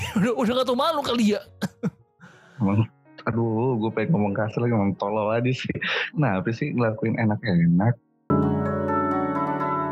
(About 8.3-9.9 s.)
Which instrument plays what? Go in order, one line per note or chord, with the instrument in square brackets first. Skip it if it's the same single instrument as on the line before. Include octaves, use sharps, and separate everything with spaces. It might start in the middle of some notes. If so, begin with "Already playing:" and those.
Already playing: [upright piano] F#2 D3 G#3 [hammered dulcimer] E4
[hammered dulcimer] F#4
C#5
A4
F#4
E4
D4
E4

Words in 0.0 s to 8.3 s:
udah udah nggak tau malu kali ya. emang aduh gue pengen ngomong kasar lagi ngomong tolol aja sih. Nah, apa sih ngelakuin enak-enak